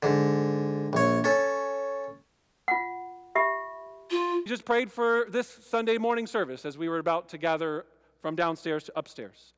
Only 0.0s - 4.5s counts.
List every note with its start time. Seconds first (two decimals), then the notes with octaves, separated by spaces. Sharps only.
0.03 G#2 D3
0.93 A#1 C#5
1.24 C#4 A4
2.68 F4 F#5
3.35 G4 E5 B5
4.11 F4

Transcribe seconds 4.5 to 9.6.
just prayed for this Sunday morning service as we were about to gather from downstairs to upstairs.